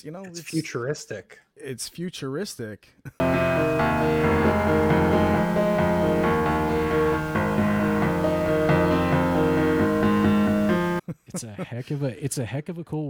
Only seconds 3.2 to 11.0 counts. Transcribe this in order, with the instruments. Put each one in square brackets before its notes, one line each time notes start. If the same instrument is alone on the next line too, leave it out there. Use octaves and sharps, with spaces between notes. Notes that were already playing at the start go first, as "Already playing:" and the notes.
Already playing: [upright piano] F2 C3 C4
C3
D#3
D#2
D#3
F1
G#3
D#3
F2
G#3
F2
G#3
F2
D#3
D#2
D#2
A#3
D#3
D#3
G#1
G#2
D#3
F2
D#4
D#3
F2
C4
F2
D#3
D#3
G#2
G#2
G#2
G#2
F3